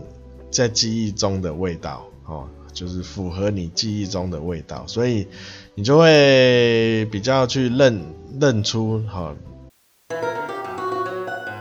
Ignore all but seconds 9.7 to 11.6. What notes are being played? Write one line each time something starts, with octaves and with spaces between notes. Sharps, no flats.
E3
A#4
D3
G4
F#2
F#4
F#4
F#3
F#5
G#2